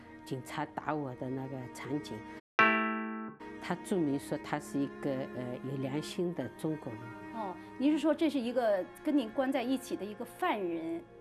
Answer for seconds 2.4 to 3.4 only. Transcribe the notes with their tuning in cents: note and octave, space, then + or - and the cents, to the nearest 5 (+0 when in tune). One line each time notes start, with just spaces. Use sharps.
A3 +0 E4 +0 G4 +0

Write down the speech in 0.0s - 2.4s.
警察打我的那个场景，